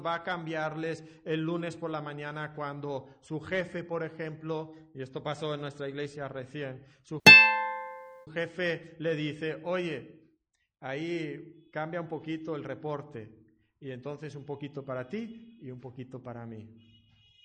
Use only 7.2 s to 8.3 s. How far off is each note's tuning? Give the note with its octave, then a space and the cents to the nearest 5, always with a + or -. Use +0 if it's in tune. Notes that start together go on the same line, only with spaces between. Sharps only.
C5 +0 A5 +0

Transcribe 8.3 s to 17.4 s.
jefe le dice, oye, ahí cambia un poquito el reporte, y entonces un poquito para ti y un poquito para mí.